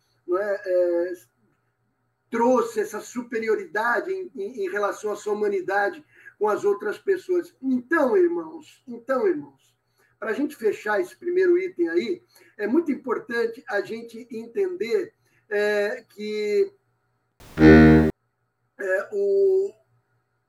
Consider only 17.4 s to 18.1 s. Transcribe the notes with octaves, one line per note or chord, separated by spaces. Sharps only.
D#2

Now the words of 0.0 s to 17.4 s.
não é, é trouxe essa superioridade em, em, em relação à sua humanidade com as outras pessoas. Então, irmãos, então, irmãos, para a gente fechar esse primeiro item aí, é muito importante a gente entender é, que